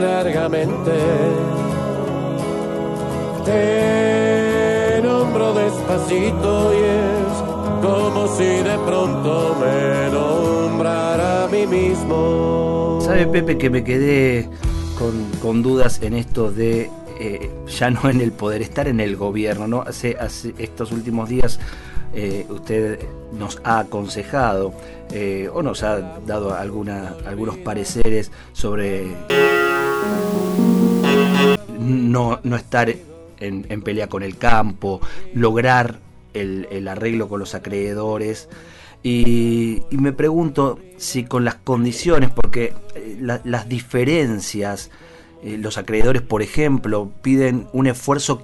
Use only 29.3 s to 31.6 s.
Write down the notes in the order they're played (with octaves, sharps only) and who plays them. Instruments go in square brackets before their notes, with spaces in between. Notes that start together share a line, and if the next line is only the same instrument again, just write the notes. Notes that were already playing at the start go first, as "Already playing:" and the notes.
Already playing: [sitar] C#3 [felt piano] F3
[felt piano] G#3
F#3
F#3
A#3
A#3
[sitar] C#3 [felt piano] F#3
[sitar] C#3